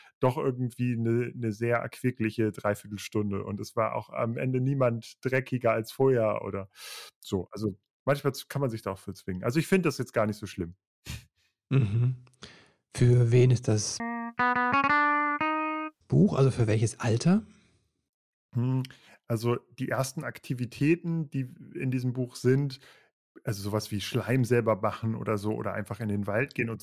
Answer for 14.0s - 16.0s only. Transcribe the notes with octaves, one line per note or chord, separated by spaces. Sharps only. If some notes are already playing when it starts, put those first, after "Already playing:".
Already playing: A#3
B3
B3
C#4
C#4
D4
D#4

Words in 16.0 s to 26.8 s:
Buch? Also für welches Alter? Hm, also die ersten Aktivitäten, die in diesem Buch sind, also sowas wie Schleim selber machen oder so oder einfach in den Wald gehen und